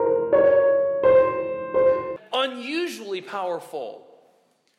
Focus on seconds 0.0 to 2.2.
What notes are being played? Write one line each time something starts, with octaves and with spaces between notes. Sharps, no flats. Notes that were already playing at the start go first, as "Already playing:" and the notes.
Already playing: A#4 C5
C#5
C5
C5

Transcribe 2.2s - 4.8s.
unusually powerful